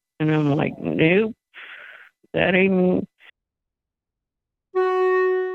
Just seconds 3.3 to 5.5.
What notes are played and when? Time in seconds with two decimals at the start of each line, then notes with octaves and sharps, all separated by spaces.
4.76 F#4